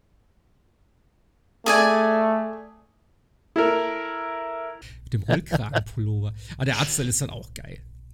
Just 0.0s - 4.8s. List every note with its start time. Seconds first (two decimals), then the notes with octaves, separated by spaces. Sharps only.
1.66 A3 G#4 D5 G#5
3.56 E4 A4 A#4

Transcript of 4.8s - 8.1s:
mit dem Rollkragenpullover. aber der Artstyle ist dann auch geil.